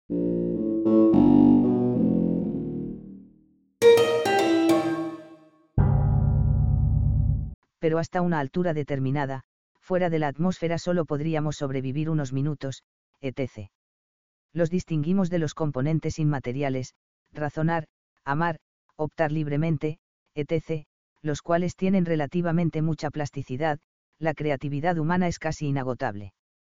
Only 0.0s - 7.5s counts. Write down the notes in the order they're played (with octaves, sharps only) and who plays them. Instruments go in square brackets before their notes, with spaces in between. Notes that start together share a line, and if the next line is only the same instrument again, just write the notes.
[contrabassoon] A#1
A2
A2
G1
B2
F1
D#1
[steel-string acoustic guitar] A#4
D#5
G4
E4
D#3
[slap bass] G#1 D2 C#3 G3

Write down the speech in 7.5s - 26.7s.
pero hasta una altura determinada, fuera de la atmósfera solo podríamos sobrevivir unos minutos, etc. Los distinguimos de los componentes inmateriales, razonar, amar, optar libremente, etc., los cuales tienen relativamente mucha plasticidad, la creatividad humana es casi inagotable.